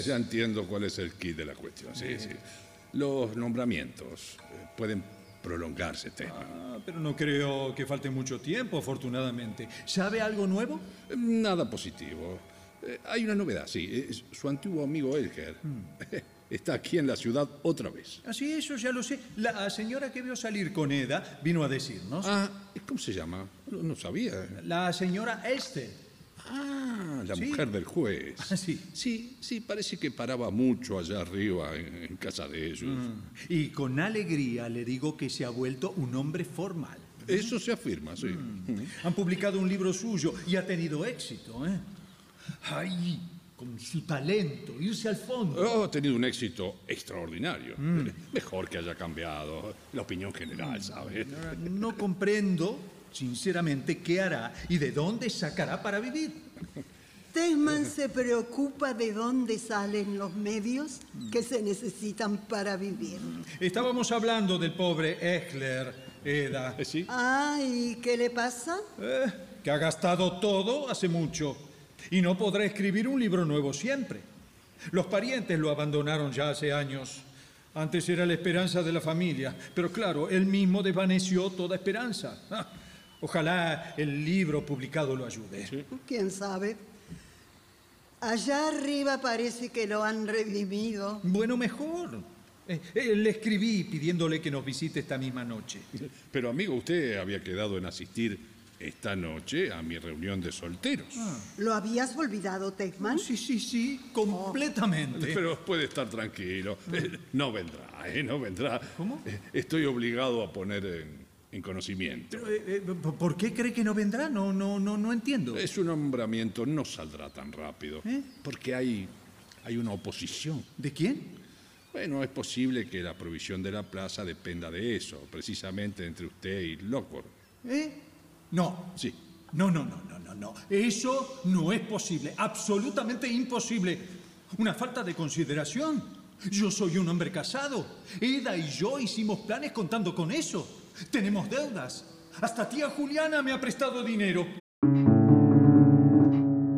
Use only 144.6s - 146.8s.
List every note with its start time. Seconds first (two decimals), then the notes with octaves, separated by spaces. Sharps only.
144.83 C#3
145.06 A2
145.28 D3
145.51 C#3
145.64 D3
145.76 C#3
146.13 D3
146.20 C#3